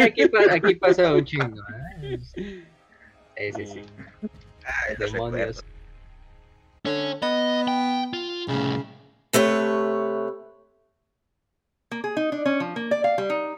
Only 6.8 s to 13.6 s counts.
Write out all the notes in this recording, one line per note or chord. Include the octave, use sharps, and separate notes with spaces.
D3 C#4 C#5
B3 D#5
G5
F4
C2 A2 C#3
C3 A3 B4 C#5
A#3
G#4
D#4
D4
C#4
F3
A#3
D5
F5
G3
D#4